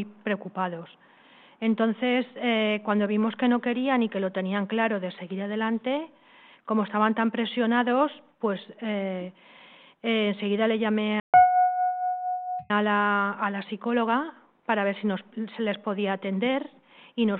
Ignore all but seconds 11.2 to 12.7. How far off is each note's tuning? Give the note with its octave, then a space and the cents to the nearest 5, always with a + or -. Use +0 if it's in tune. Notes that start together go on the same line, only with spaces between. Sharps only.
F#5 -25